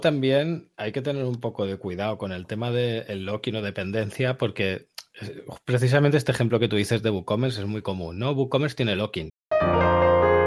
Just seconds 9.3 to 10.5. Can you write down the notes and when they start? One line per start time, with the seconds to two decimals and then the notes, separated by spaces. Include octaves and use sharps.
9.51 D#5
9.60 F2 D3 F3 D5
9.73 A#4
9.81 C5
10.02 C5
10.22 G#4